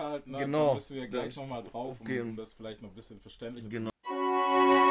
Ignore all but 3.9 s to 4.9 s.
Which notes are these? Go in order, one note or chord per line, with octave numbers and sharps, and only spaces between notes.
C#4 F#4 B5